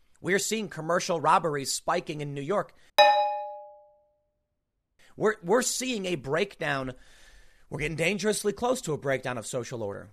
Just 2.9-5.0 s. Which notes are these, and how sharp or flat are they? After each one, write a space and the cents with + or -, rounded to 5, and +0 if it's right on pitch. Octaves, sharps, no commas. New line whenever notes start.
D5 +25 G#5 +0